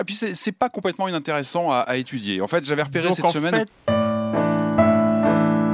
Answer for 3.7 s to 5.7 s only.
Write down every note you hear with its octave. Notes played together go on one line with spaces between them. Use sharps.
A2 D5
E3 A3 D4
A2 E5
E3 A3 D4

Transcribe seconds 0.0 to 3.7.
Et puis c'est pas complètement inintéressant à, à étudier. En fait, j'avais repéré Donc cette en semaine...